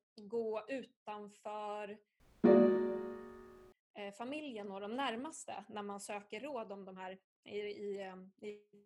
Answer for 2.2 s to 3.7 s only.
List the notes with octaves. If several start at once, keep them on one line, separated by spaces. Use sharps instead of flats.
G#3 A#3 F#4 D5